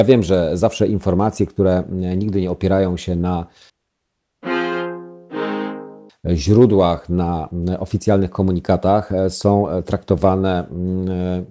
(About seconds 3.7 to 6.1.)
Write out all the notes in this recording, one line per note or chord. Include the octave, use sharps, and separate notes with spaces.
F3 C4 F4 G#4 C5
D#3 G#3 C4 D#4